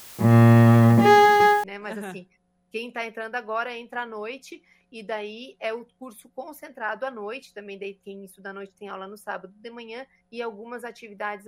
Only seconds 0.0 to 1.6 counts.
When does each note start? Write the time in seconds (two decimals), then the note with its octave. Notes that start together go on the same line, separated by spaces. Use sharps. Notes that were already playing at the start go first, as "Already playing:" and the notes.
0.22 A#2
1.01 G#4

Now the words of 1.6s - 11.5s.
né? Mas assim, quem está entrando agora entra à noite e daí é o curso concentrado à noite. Também daí quem estuda à noite tem aula no sábado de manhã e algumas atividades